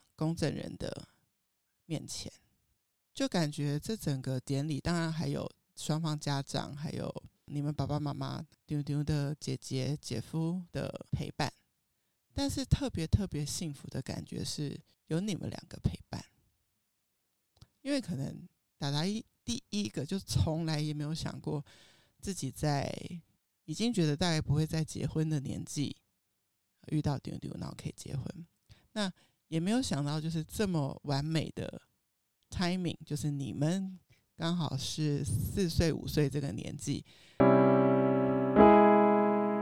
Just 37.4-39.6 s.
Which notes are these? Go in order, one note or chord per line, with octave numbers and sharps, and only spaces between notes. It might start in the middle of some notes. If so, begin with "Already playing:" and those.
Already playing: C3 G3 C#4 E4
G#3 E4 G#4